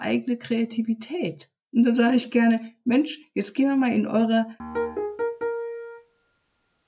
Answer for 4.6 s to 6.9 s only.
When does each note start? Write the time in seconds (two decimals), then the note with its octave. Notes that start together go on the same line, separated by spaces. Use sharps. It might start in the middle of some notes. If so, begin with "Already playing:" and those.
Already playing: D#2
4.75 A#4
4.97 G#4
5.19 A#4
5.41 A#4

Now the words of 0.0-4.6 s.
eigene Kreativität. Und dann sage ich gerne, Mensch, jetzt gehen wir mal in eure